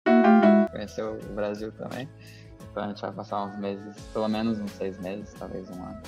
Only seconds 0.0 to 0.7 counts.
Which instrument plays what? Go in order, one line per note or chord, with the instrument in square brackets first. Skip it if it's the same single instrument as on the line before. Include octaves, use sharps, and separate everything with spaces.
[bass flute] A#3 [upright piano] E4 F#4
[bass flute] A3 [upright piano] F4 G4
[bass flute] G#3 [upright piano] E4 F#4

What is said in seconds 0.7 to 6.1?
conhecer o Brasil também. Então a gente vai passar uns meses, pelo menos uns seis meses, talvez um ano,